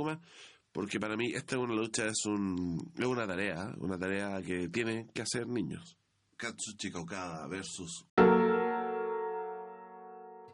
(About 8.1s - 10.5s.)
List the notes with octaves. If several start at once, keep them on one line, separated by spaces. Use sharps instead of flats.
F#3 A#3 A4 A#4